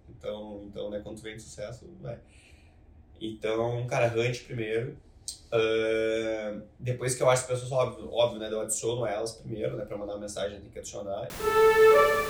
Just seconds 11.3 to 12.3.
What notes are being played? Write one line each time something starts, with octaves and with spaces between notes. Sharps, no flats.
A4
D5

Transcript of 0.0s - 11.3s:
Então, então né, quando tu vende sucesso, vai. Então, cara, hunt primeiro. Ah, depois que eu acho as pessoas, óbvio, óbvio, né, eu adiciono elas primeiro, né, pra mandar uma mensagem tem que adicionar.